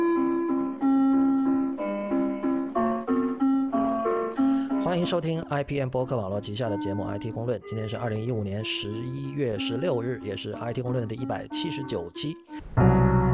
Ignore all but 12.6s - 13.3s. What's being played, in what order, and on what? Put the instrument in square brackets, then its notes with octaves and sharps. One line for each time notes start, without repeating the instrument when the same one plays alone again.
[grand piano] C2 B2 F#3